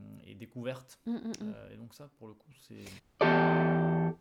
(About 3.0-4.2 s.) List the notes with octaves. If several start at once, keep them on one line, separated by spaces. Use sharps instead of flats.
E2 G4 A4 D5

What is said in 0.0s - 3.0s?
et découverte. Mm, mm, euh, et donc ça, pour le coup, c'est...